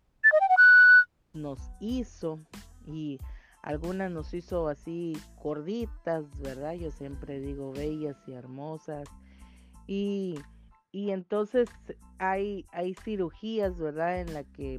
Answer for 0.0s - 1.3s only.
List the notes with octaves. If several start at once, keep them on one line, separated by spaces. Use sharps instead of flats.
A6
D#5
G5
F#5
F#6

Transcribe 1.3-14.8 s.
nos hizo y algunas nos hizo así gorditas, ¿verdad? Yo siempre digo bellas y hermosas. Y, y entonces hay, hay cirugías, ¿verdad? En la que